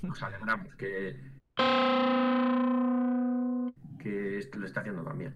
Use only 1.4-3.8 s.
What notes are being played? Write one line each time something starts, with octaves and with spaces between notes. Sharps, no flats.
B3 C5